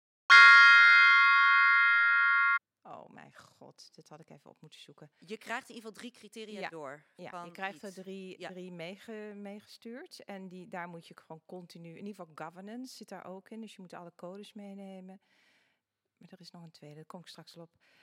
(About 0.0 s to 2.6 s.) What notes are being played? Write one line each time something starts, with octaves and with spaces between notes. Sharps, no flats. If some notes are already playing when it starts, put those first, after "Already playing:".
C#6 F6 F#6 G#6 A#6 C7